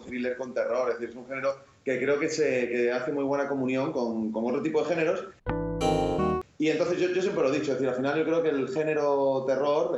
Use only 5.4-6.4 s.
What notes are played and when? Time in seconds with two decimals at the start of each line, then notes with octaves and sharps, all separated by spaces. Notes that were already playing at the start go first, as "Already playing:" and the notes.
5.46 G#1 C3 E3 D4 B4
5.81 F2 D#3 C4
6.18 D#2 G3 A#3 F#4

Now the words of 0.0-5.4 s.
thriller con terror. Es decir, es un género que creo que, se, hace muy buena comunión con, otro tipo de géneros.